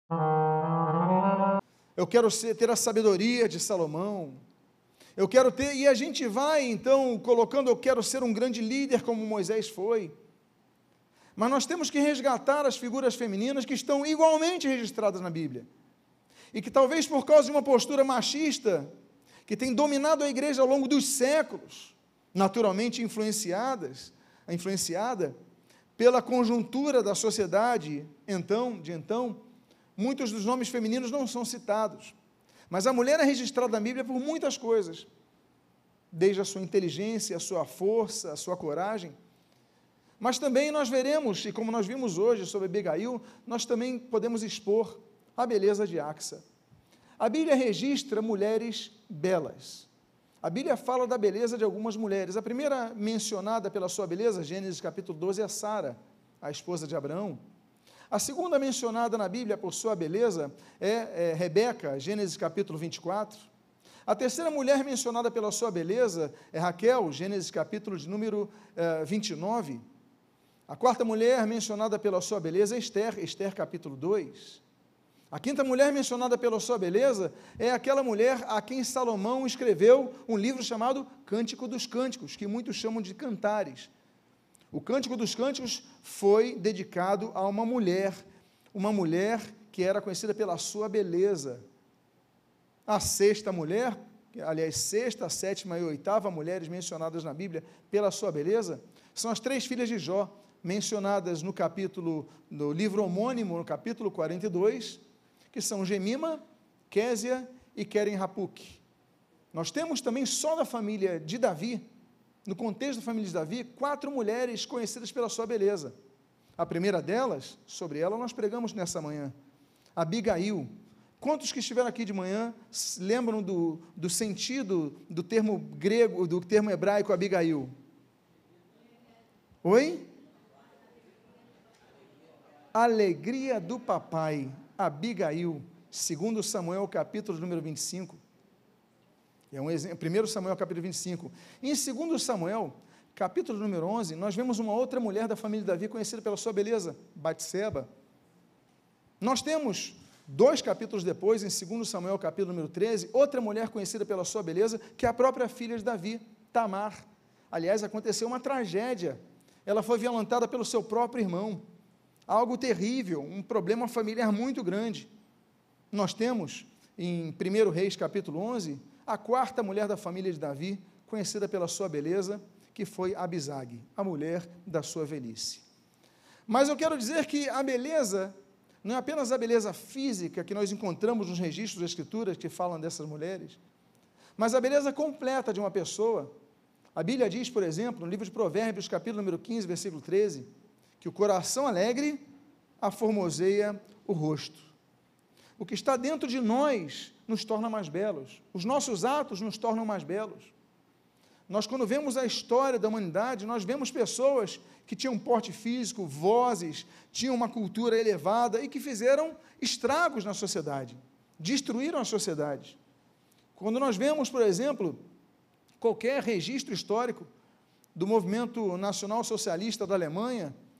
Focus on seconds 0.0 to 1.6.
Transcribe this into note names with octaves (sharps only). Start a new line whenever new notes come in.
E3
D#3
E3
D#3
E3
F3
F#3
G3
G3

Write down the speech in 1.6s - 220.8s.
Eu quero ser, ter a sabedoria de Salomão. Eu quero ter, e a gente vai então colocando, eu quero ser um grande líder como Moisés foi. Mas nós temos que resgatar as figuras femininas que estão igualmente registradas na Bíblia. E que talvez por causa de uma postura machista, que tem dominado a igreja ao longo dos séculos, naturalmente influenciadas, influenciada pela conjuntura da sociedade, então, de então, muitos dos nomes femininos não são citados. Mas a mulher é registrada na Bíblia por muitas coisas, desde a sua inteligência, a sua força, a sua coragem. Mas também nós veremos, e como nós vimos hoje sobre Abigail, nós também podemos expor a beleza de Axa. A Bíblia registra mulheres belas. A Bíblia fala da beleza de algumas mulheres. A primeira mencionada pela sua beleza, Gênesis capítulo 12, é Sara, a esposa de Abraão. A segunda mencionada na Bíblia por sua beleza é, é Rebeca, Gênesis capítulo 24. A terceira mulher mencionada pela sua beleza é Raquel, Gênesis capítulo de número é, 29. A quarta mulher mencionada pela sua beleza é Esther, Esther capítulo 2. A quinta mulher mencionada pela sua beleza é aquela mulher a quem Salomão escreveu um livro chamado Cântico dos Cânticos, que muitos chamam de cantares. O Cântico dos Cânticos foi dedicado a uma mulher, uma mulher que era conhecida pela sua beleza. A sexta mulher, aliás, sexta, sétima e oitava mulheres mencionadas na Bíblia pela sua beleza, são as três filhas de Jó, mencionadas no capítulo, no livro homônimo, no capítulo 42, que são Gemima, Késia e Keren Rapuk. Nós temos também só da família de Davi, no contexto da família de Davi, quatro mulheres conhecidas pela sua beleza. A primeira delas, sobre ela nós pregamos nessa manhã, Abigail. Quantos que estiveram aqui de manhã lembram do, do sentido do termo grego, do termo hebraico Abigail? Oi? Alegria do papai. Abigail, segundo Samuel, capítulo número 25. É um exemplo, 1 Samuel, capítulo 25. E em 2 Samuel, capítulo número 11, nós vemos uma outra mulher da família de Davi, conhecida pela sua beleza, Batseba. Nós temos, dois capítulos depois, em 2 Samuel, capítulo número 13, outra mulher conhecida pela sua beleza, que é a própria filha de Davi, Tamar. Aliás, aconteceu uma tragédia. Ela foi violentada pelo seu próprio irmão algo terrível, um problema familiar muito grande. Nós temos em 1 Reis capítulo 11 a quarta mulher da família de Davi, conhecida pela sua beleza, que foi Abisag, a mulher da sua velhice. Mas eu quero dizer que a beleza não é apenas a beleza física que nós encontramos nos registros das escrituras que falam dessas mulheres, mas a beleza completa de uma pessoa. A Bíblia diz, por exemplo, no livro de Provérbios, capítulo número 15, versículo 13, que o coração alegre aformoseia o rosto. O que está dentro de nós nos torna mais belos. Os nossos atos nos tornam mais belos. Nós, quando vemos a história da humanidade, nós vemos pessoas que tinham porte físico, vozes, tinham uma cultura elevada e que fizeram estragos na sociedade, destruíram a sociedade. Quando nós vemos, por exemplo, qualquer registro histórico do movimento nacional socialista da Alemanha,